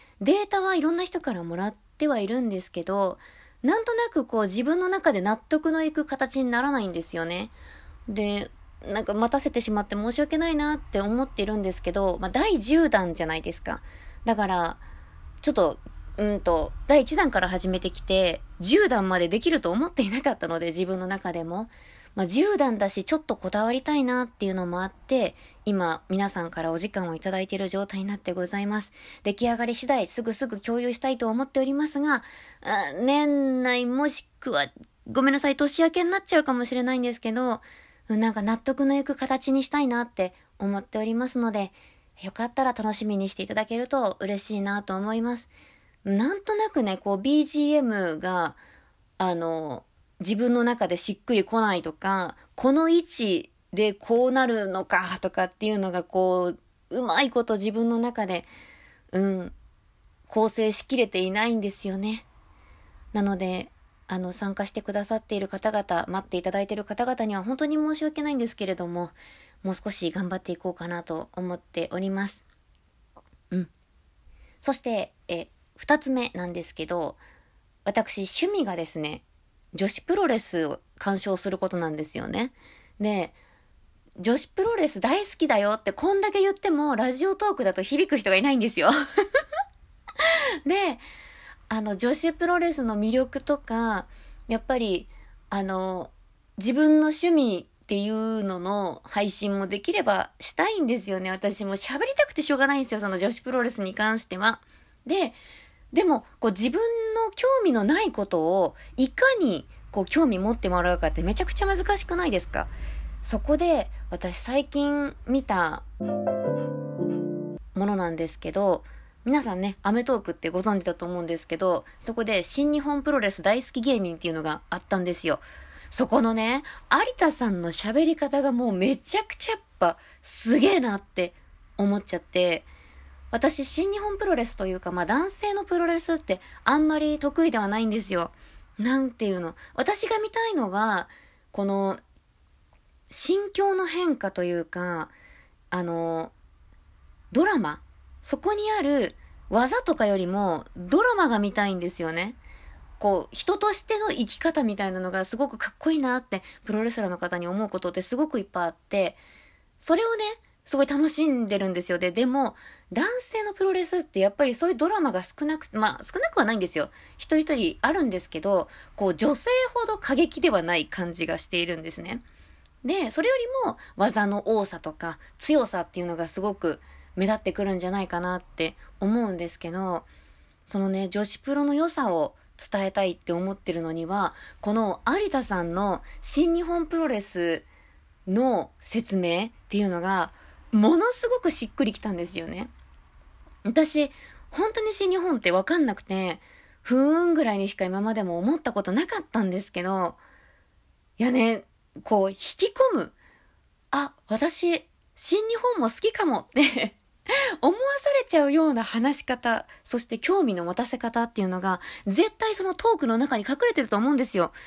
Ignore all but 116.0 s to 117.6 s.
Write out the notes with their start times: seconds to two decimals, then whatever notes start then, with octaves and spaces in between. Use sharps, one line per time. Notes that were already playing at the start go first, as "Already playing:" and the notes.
Already playing: G#2 G#3 C4 F4 C5 E5
116.08 D5 F5
116.27 C5 E5
116.44 D3 A3 C4 B4 D5
116.98 D3 F3 G#3 D4 F4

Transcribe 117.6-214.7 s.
ものなんですけど、皆さんね、アメトークってご存知だと思うんですけど、そこで新日本プロレス大好き芸人っていうのがあったんですよ。そこのね、有田さんの喋り方がもうめちゃくちゃやっぱすげえなって思っちゃって、私、新日本プロレスというか、まあ男性のプロレスってあんまり得意ではないんですよ。なんていうの。私が見たいのは、この、心境の変化というか、あの、ドラマそこにある技とかよりもドラマが見たいんですよね。こう、人としての生き方みたいなのがすごくかっこいいなって、プロレスラーの方に思うことってすごくいっぱいあって、それをね、すごい楽しんでるんですよ。で、でも、男性のプロレスってやっぱりそういうドラマが少なく、まあ少なくはないんですよ。一人一人あるんですけど、こう女性ほど過激ではない感じがしているんですね。で、それよりも技の多さとか強さっていうのがすごく目立ってくるんじゃないかなって思うんですけど、そのね、女子プロの良さを伝えたいって思ってるのには、この有田さんの新日本プロレスの説明っていうのが、ものすごくしっくりきたんですよね。私、本当に新日本ってわかんなくて、ふーんぐらいにしか今までも思ったことなかったんですけど、いやね、こう、引き込む。あ、私、新日本も好きかもって思わされちゃうような話し方、そして興味の持たせ方っていうのが、絶対そのトークの中に隠れてると思うんですよ。